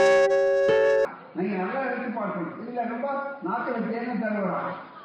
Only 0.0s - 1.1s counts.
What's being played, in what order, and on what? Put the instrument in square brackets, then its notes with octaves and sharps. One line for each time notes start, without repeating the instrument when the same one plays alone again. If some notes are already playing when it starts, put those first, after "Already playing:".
Already playing: [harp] G4 [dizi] C#5
[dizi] C#5
[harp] A4